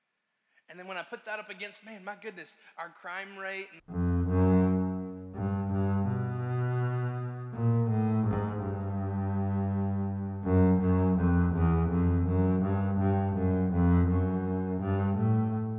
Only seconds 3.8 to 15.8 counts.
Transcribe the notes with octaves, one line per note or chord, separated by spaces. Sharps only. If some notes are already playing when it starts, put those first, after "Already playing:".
F2
F#2
G2
G2
B2
A#2
A2
G#2
G2
F#2
F#2
F2
E2
F2
F#2
G2
G2
F#2
F2
F#2
G2
A2